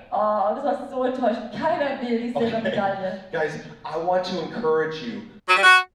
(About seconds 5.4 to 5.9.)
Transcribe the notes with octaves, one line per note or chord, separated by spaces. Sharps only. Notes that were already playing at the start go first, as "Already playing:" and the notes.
F#3
G3
F#4